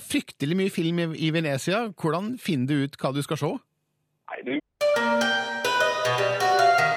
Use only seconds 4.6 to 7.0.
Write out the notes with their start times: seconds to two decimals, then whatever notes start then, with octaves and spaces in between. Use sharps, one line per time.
4.81 D5
4.96 A#3
5.21 G5
5.65 B4
5.80 D#5
6.05 B2
6.18 G3
6.40 F#4
6.59 F5
6.78 D#3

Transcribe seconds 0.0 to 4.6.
er fryktelig mye film i Venezia. Hvordan finner du ut hva du skal se? Nei, Du